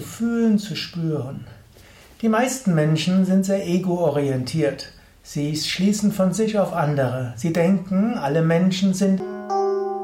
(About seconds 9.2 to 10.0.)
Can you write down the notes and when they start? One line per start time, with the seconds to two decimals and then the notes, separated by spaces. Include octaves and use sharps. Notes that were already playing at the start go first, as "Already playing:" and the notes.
Already playing: G#3 F#4
9.50 G4